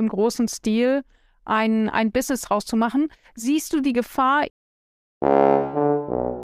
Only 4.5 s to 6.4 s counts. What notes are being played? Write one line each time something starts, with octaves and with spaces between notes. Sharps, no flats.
C#2
D3
B1